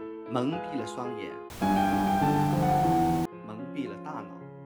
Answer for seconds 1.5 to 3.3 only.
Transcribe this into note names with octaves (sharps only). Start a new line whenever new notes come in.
G2 G#5
G5
G2 G#5
G5
D3 A5
F3
F#5
E2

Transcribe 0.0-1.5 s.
蒙蔽了双眼，